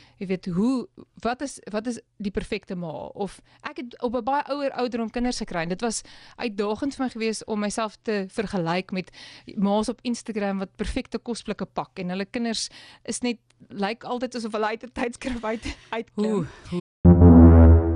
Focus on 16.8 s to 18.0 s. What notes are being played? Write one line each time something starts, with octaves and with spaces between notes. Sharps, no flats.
F2
F2
E2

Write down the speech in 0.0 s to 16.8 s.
jy weet hoe wat is wat is die perfekte ma of ek het op 'n baie ouer ouderdom kinders gekry en dit was uitdagend vir my geweest om myself te vergelyk met ma's op Instagram wat perfekte kosblikke pak en hulle kinders is net lyk altyd asof hulle uit 'n tydskrif uit uitklim.